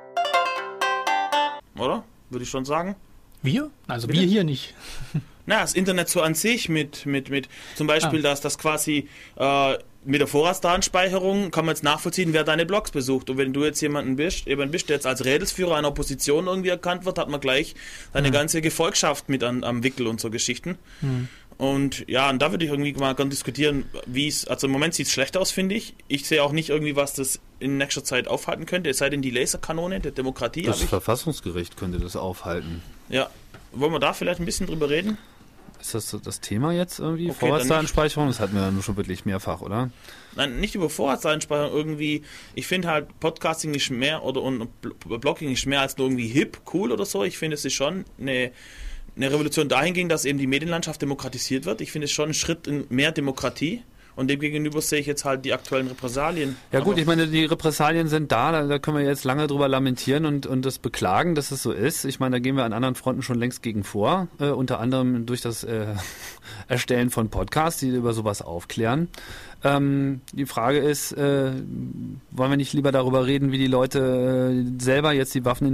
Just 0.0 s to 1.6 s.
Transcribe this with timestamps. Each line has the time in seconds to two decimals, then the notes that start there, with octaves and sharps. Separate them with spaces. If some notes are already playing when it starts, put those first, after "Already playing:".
Already playing: C3 G3
0.17 F5
0.25 D5
0.34 C5 F5
0.45 C5
0.56 C3 G3
0.81 G4 C5
1.07 D4 G4
1.32 C3 G3 D4